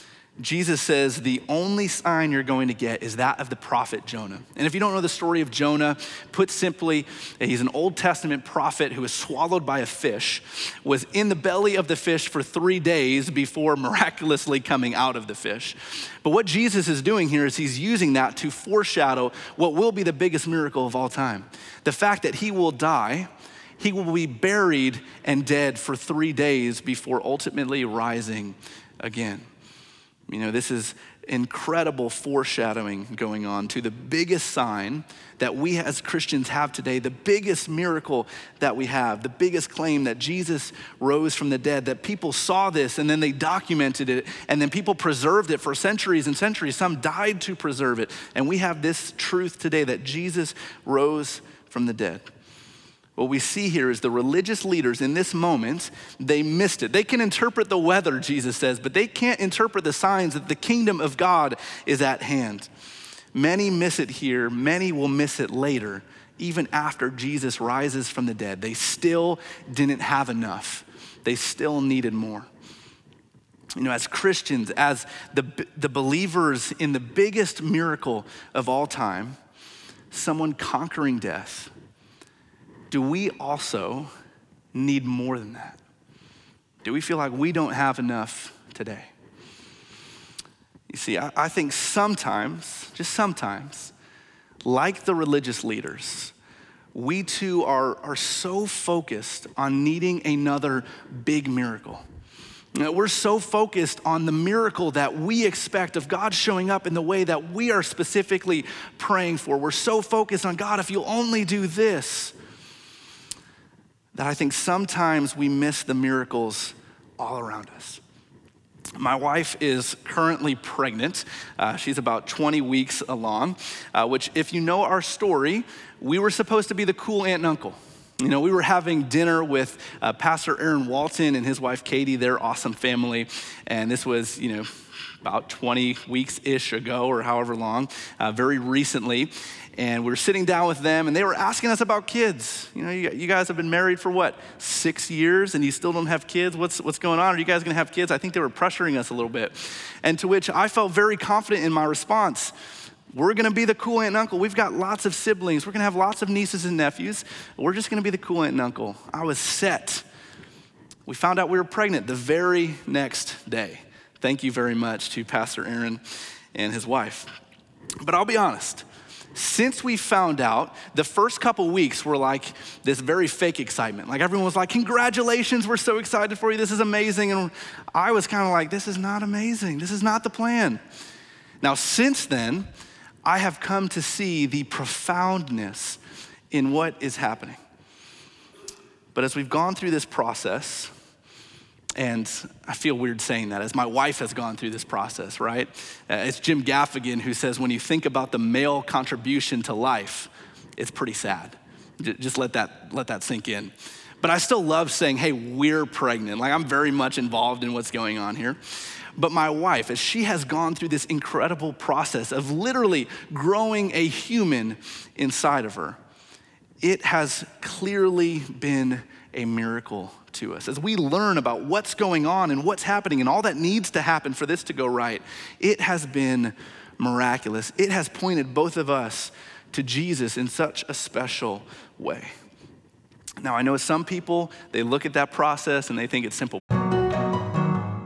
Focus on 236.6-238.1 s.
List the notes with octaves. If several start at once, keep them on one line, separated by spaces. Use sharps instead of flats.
B2 F#3 A#3
C#2 F#4
B2 F#3 A#3 D#5
G#2 B5
D#3 F#3 A#3
G#2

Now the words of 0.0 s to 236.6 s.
Jesus says the only sign you're going to get is that of the prophet Jonah. And if you don't know the story of Jonah, put simply, he's an Old Testament prophet who was swallowed by a fish, was in the belly of the fish for three days before miraculously coming out of the fish. But what Jesus is doing here is he's using that to foreshadow what will be the biggest miracle of all time the fact that he will die. He will be buried and dead for three days before ultimately rising again. You know, this is incredible foreshadowing going on to the biggest sign that we as Christians have today, the biggest miracle that we have, the biggest claim that Jesus rose from the dead, that people saw this and then they documented it, and then people preserved it for centuries and centuries. Some died to preserve it. And we have this truth today that Jesus rose from the dead. What we see here is the religious leaders in this moment, they missed it. They can interpret the weather, Jesus says, but they can't interpret the signs that the kingdom of God is at hand. Many miss it here, many will miss it later, even after Jesus rises from the dead. They still didn't have enough, they still needed more. You know, as Christians, as the, the believers in the biggest miracle of all time, someone conquering death do we also need more than that? Do we feel like we don't have enough today? You see, I, I think sometimes, just sometimes, like the religious leaders, we too are, are so focused on needing another big miracle. We're so focused on the miracle that we expect of God showing up in the way that we are specifically praying for. We're so focused on God, if you'll only do this that I think sometimes we miss the miracles all around us. My wife is currently pregnant. Uh, she's about 20 weeks along, uh, which, if you know our story, we were supposed to be the cool aunt and uncle. You know, we were having dinner with uh, Pastor Aaron Walton and his wife Katie, their awesome family, and this was, you know, about 20 weeks ish ago or however long, uh, very recently. And we were sitting down with them and they were asking us about kids. You know you, guys have been married for what six years and you still don't have kids? What's, what's going on? Are you guys going to have kids? I think they were pressuring us a little bit. And to which i felt very confident in my response we're going to be the cool aunt and uncle. We've got lots of siblings. We're going to have lots of nieces and nephews. We're just going to be the cool aunt and uncle. I was set. We found out we were pregnant the very next day. Thank you very much to pastor aaron and his wife. But i'll be honest since we found out, the first couple weeks were like this very fake excitement. Like everyone was like, Congratulations, we're so excited for you, this is amazing. And I was kind of like, This is not amazing, this is not the plan. Now, since then, I have come to see the profoundness in what is happening. But as we've gone through this process, and I feel weird saying that as my wife has gone through this process, right? Uh, it's Jim Gaffigan who says when you think about the male contribution to life, it's pretty sad. Just let that, let that sink in. But I still love saying, hey, we're pregnant. Like I'm very much involved in what's going on here. But my wife, as she has gone through this incredible process of literally growing a human inside of her, it has clearly been a miracle to us. As we learn about what's going on and what's happening and all that needs to happen for this to go right, it has been miraculous. It has pointed both of us to Jesus in such a special way. Now, I know some people, they look at that process and they think it's simple